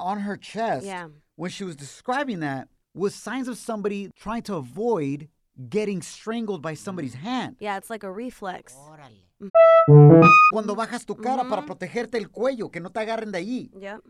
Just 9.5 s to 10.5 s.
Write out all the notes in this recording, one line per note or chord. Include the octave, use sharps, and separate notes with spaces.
E5
D3
E3
D#6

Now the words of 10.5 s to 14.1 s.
Cuando bajas tu cara para mm-hmm. protegerte el cuello, que no te agarren de ahí. Yep.